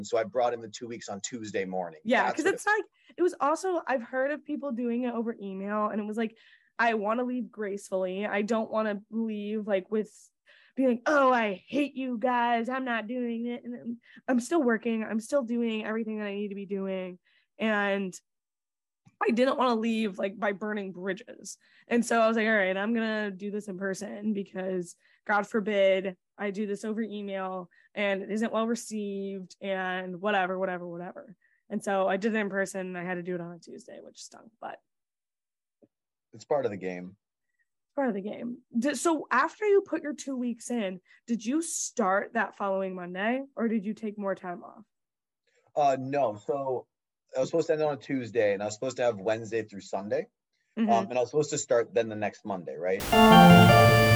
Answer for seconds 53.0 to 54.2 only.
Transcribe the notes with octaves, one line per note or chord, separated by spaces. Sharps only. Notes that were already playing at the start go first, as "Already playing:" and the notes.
A3 F5
F3 G5
A2 F5
A2 D5
A2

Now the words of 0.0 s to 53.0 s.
So I brought in the two weeks on Tuesday morning. Yeah, That's because what it's like it was also I've heard of people doing it over email, and it was like I want to leave gracefully. I don't want to leave like with being oh, I hate you guys. I'm not doing it, and I'm, I'm still working. I'm still doing everything that I need to be doing, and I didn't want to leave like by burning bridges. And so I was like, all right, I'm gonna do this in person because God forbid I do this over email and it isn't well received and whatever, whatever, whatever. And so I did it in person. I had to do it on a Tuesday, which stunk, but it's part of the game. Part of the game. Did, so after you put your two weeks in, did you start that following Monday or did you take more time off? Uh no. So I was supposed to end on a Tuesday and I was supposed to have Wednesday through Sunday. Mhm, Um, and I was supposed to start then the next Monday, right?